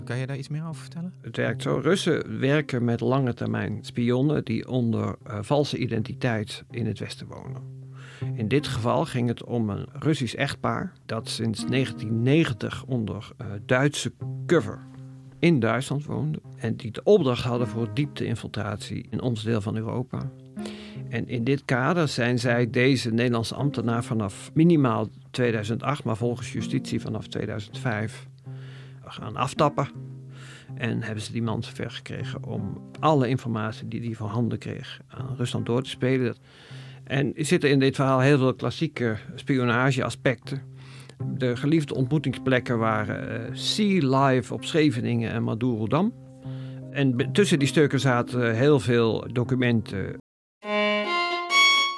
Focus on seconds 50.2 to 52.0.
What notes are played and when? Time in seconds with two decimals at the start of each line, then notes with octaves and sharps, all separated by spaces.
50.65 G#3
51.06 F4
51.51 C#6